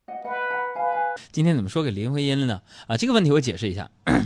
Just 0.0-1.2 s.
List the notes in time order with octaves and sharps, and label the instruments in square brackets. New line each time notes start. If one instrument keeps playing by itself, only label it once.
[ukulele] D#5 F#5
[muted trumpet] B4 [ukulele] D#5 F#5
[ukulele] F#5 A#5
[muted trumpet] B4 [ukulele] F5 G#5
[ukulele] F5 G#5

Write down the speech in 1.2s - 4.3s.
今天怎么说给林徽因了呢？啊，这个问题我解释一下，